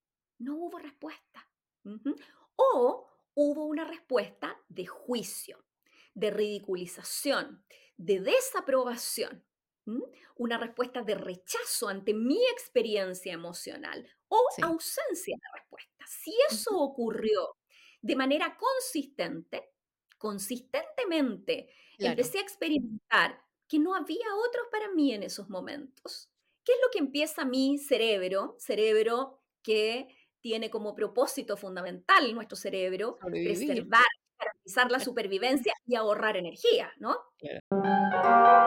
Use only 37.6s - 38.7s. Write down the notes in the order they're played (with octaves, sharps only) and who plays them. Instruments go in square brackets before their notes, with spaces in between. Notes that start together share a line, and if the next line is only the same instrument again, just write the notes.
[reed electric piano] G3
G5 G#5 G6
A#4 C#5 F#5
[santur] A#3 [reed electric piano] G4 G5 C6
[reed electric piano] B4 G5